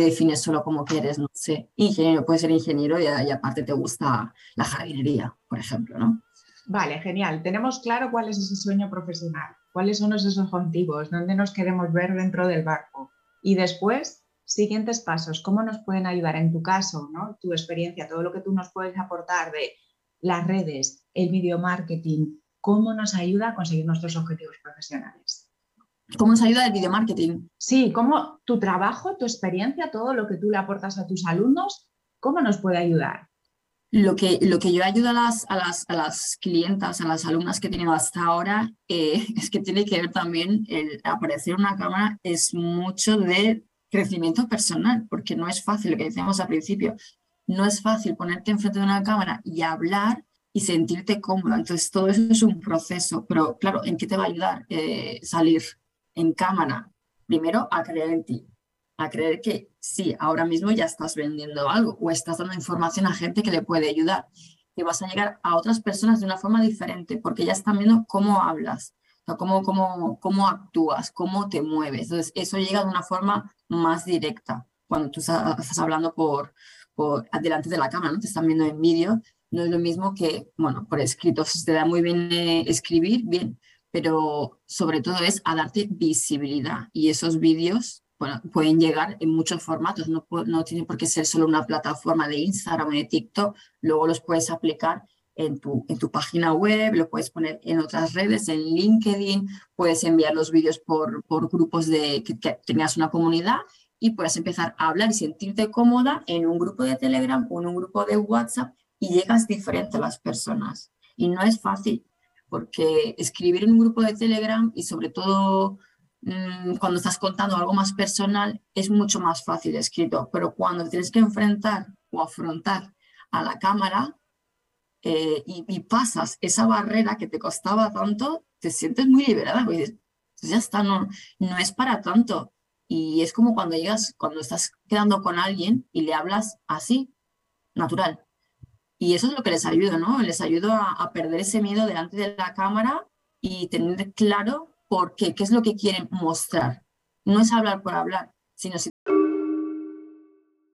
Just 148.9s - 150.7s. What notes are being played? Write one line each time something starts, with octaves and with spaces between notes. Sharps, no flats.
D#4 G4 G#4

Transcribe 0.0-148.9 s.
define solo como que eres, no sé, ingeniero, puedes ser ingeniero y, y aparte te gusta la jardinería, por ejemplo, ¿no? Vale, genial. Tenemos claro cuál es ese sueño profesional, cuáles son esos objetivos, dónde nos queremos ver dentro del barco. Y después, siguientes pasos, ¿cómo nos pueden ayudar en tu caso, ¿no? tu experiencia, todo lo que tú nos puedes aportar de las redes, el video marketing, cómo nos ayuda a conseguir nuestros objetivos profesionales? ¿Cómo nos ayuda el video marketing? Sí, cómo tu trabajo, tu experiencia, todo lo que tú le aportas a tus alumnos, ¿cómo nos puede ayudar? Lo que, lo que yo ayudo a las, a, las, a las clientas, a las alumnas que he tenido hasta ahora, eh, es que tiene que ver también el aparecer en una cámara, es mucho de crecimiento personal, porque no es fácil, lo que decíamos al principio, no es fácil ponerte enfrente de una cámara y hablar y sentirte cómoda. Entonces, todo eso es un proceso, pero claro, ¿en qué te va a ayudar eh, salir en cámara, primero a creer en ti, a creer que sí, ahora mismo ya estás vendiendo algo o estás dando información a gente que le puede ayudar, que vas a llegar a otras personas de una forma diferente porque ya están viendo cómo hablas, cómo, cómo, cómo actúas, cómo te mueves. Entonces, eso llega de una forma más directa cuando tú estás hablando por, por delante de la cámara, ¿no? Te están viendo en vídeo, no es lo mismo que, bueno, por escrito, si te da muy bien eh, escribir, bien, pero sobre todo es a darte visibilidad. Y esos vídeos bueno, pueden llegar en muchos formatos, no, no tiene por qué ser solo una plataforma de Instagram o de TikTok, luego los puedes aplicar en tu, en tu página web, lo puedes poner en otras redes, en LinkedIn, puedes enviar los vídeos por, por grupos de que, que tengas una comunidad y puedes empezar a hablar y sentirte cómoda en un grupo de Telegram o en un grupo de WhatsApp y llegas diferente a las personas. Y no es fácil, porque escribir en un grupo de Telegram y sobre todo mmm, cuando estás contando algo más personal es mucho más fácil escrito, pero cuando tienes que enfrentar o afrontar a la cámara eh, y, pasas esa barrera que te costaba tanto, te sientes muy liberada, pues ya está, no, no es para tanto. Y es como cuando llegas, cuando estás quedando con alguien y le hablas así, natural. Y eso es lo que les ayuda, ¿no? Les ayuda a, perder ese miedo delante de la cámara y tener claro por qué, qué es lo que quieren mostrar. No es hablar por hablar, sino si